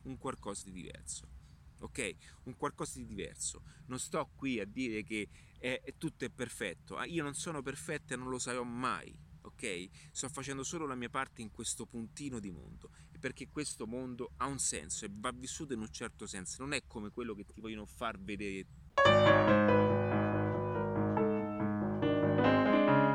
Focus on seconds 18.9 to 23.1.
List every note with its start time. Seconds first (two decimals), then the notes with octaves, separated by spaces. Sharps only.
18.98 C#5
19.05 G#1 D5
19.26 G#2 C#5
19.48 G#2 C5
19.68 G#1 B4
19.89 G#1
20.11 G#2
20.32 G#1
20.54 G#1
20.75 G#1 A#4
20.96 G#2
21.17 G#2 A4
21.39 G#2
21.60 G#2
21.81 G#1
22.02 D#3 D4
22.23 G#1
22.38 B3
22.44 G#3 C4
22.66 G#3
22.73 D4
22.87 C#3